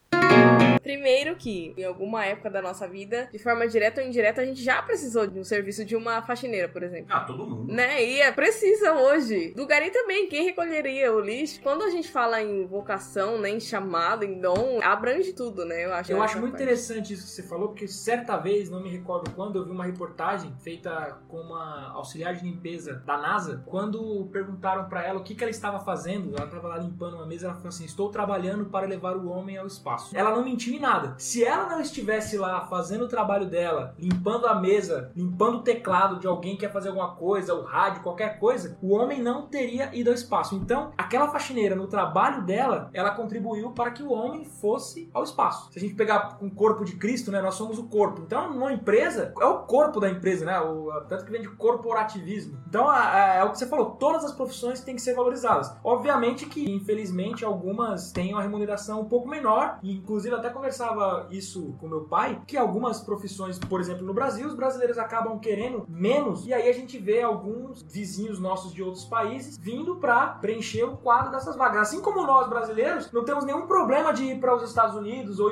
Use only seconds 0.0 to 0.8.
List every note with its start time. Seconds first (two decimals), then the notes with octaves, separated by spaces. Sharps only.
0.12 F4
0.22 F#4
0.29 B2 F#3 A#3 G#4
0.59 B2 F#3 B3